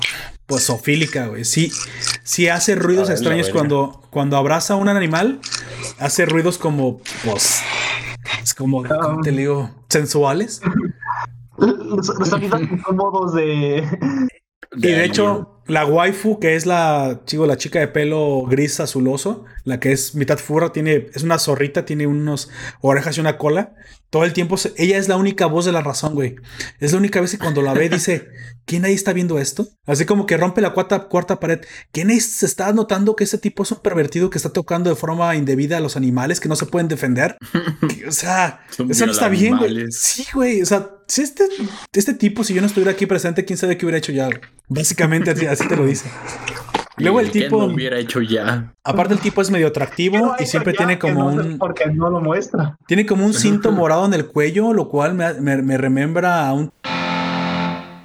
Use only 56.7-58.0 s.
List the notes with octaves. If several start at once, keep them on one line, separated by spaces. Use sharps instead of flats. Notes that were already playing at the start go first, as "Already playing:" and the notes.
F2 A#2 A3 C4